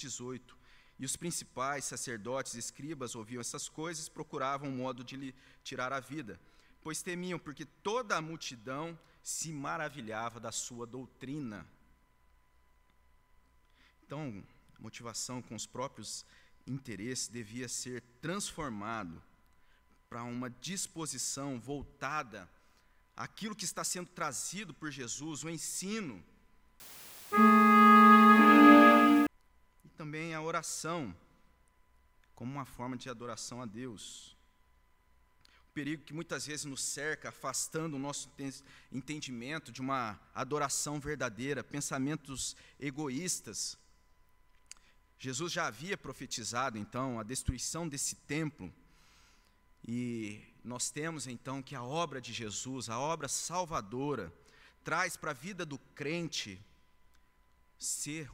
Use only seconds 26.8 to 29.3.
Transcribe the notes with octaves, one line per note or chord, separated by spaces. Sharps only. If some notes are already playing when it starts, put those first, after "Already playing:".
A3 G#4
A#3 D4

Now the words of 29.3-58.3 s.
e também a oração como uma forma de adoração a Deus. O perigo que muitas vezes nos cerca, afastando o nosso entendimento de uma adoração verdadeira, pensamentos egoístas. Jesus já havia profetizado então a destruição desse templo. E nós temos então que a obra de Jesus, a obra salvadora, traz para a vida do crente ser